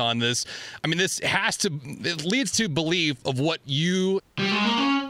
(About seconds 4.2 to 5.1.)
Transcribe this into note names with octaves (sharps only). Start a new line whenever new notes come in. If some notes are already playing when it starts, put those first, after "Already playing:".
G3
G#3
A#3
C#4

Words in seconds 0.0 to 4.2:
on this, I mean, this has to, it leads to belief of what you